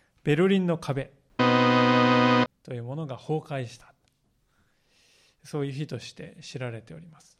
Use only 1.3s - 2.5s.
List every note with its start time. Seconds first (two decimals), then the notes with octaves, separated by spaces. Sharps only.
1.39 B2 B3 C4 D#4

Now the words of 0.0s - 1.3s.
ベルリンの壁